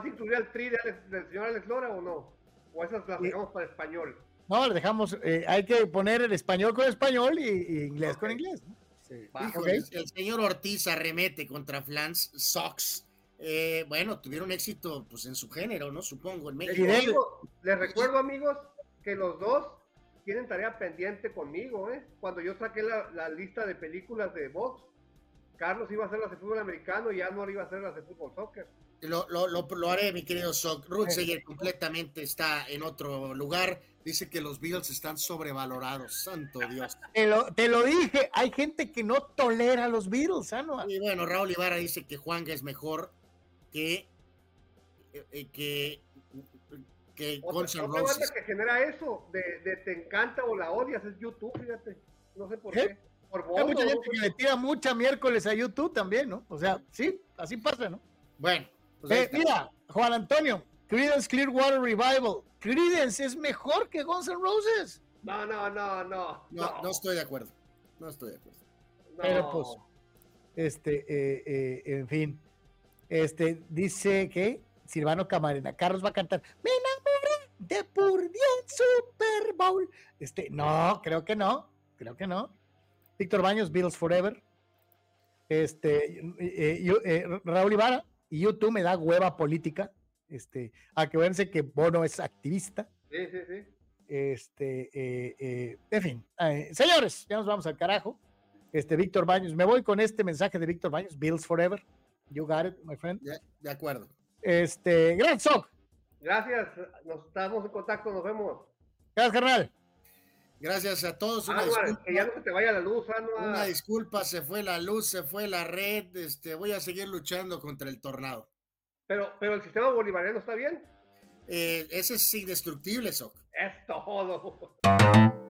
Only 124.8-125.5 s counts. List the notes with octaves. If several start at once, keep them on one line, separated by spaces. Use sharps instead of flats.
G2
G#2
A2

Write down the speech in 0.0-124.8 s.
a incluir al tri del señor Alex Lora o no? ¿O esas las dejamos para español? No, le dejamos, eh, hay que poner el español con español y, inglés con inglés. el, señor Ortiz arremete contra Flans Sox. Eh, bueno, tuvieron éxito pues en su género, ¿no? Supongo, en México. Les recuerdo, amigos, que los dos tienen tarea pendiente conmigo, ¿eh? Cuando yo saqué la, la lista de películas de box, Carlos iba a hacer las de fútbol americano y Anwar iba a hacer las de fútbol soccer. Lo, lo, lo, haré, mi querido Sok. Rutzeger completamente está en otro lugar. Dice que los Bills están sobrevalorados. Santo Dios. Te lo, te lo dije. Hay gente que no tolera a los Bills. ¿ah? Y bueno, Raúl Ibarra dice que Juanga es mejor que. Eh, que. Que Guns que genera eso de, de, te encanta o la odias es YouTube, fíjate. No sé por qué. Por Hay mucha gente que le tira mucha miércoles a YouTube también, ¿no? O sea, sí, así pasa, ¿no? Bueno. Pues eh, mira, Juan Antonio, Creedence Clearwater Revival. Creedence es mejor que Guns N' Roses. No, no, no, no. No, no estoy de acuerdo. No estoy de acuerdo. Pero pues, este, eh, eh, en fin, este, dice que Silvano Camarena, Carlos va a cantar, me enamoré de Purdy Super Bowl. Este, no, creo que no, creo que no. Víctor Baños, Beatles Forever. Este, Raúl Ibarra, y YouTube me da hueva política. Este, a que Bono es activista. Sí, sí, sí. Este, eh, eh, en fin, eh, señores, ya nos vamos al carajo. Este, Víctor Baños, me voy con este mensaje de Víctor Baños, Bills Forever. You got it, my friend. de acuerdo. Este, gran Soc. Gracias, nos estamos en contacto, nos vemos. Gracias, carnal. Gracias a todos. Una disculpa, que ya no se te vaya la luz, Una disculpa, se fue la luz, se fue la red. Este, voy a seguir luchando contra el tornado. Pero, pero el sistema bolivariano está bien. Eh, ese es indestructible, Soc. Es todo.